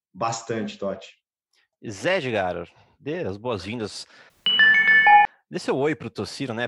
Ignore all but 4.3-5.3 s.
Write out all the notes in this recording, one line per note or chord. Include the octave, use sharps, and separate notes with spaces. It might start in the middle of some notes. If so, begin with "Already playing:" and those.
F#7
A6
C#7
A6
G#5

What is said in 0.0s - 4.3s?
bastante, Totti. Zé Edgar, dê as boas-vindas.